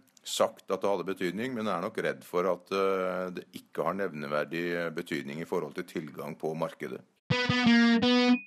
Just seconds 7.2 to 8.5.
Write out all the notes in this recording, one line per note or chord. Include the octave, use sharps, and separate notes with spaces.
B3
B3
A#3
B3